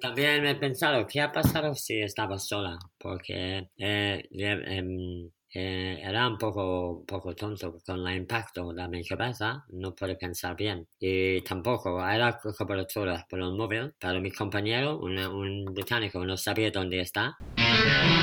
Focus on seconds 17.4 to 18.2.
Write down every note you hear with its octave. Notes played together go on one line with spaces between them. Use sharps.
A#2 A#3
A3
C#2
E3 F#3